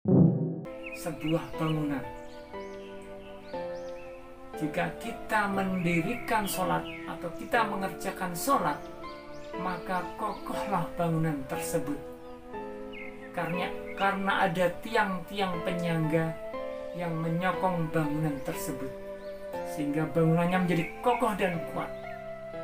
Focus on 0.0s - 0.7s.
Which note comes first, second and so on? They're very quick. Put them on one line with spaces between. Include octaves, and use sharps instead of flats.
G#2 F#3 C3 D#3 E3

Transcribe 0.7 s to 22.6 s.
sebuah bangunan. Jika kita mendirikan sholat atau kita mengerjakan sholat, maka kokohlah bangunan tersebut. Karena, karena ada tiang-tiang penyangga yang menyokong bangunan tersebut, sehingga bangunannya menjadi kokoh dan kuat.